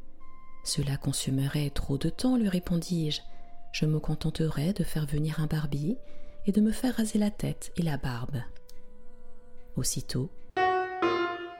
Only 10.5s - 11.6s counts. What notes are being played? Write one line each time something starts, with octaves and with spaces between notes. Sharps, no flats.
F#4
F4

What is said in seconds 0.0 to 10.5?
Cela consumerait trop de temps, lui répondis-je. Je me contenterai de faire venir un barbier et de me faire raser la tête et la barbe. Aussitôt,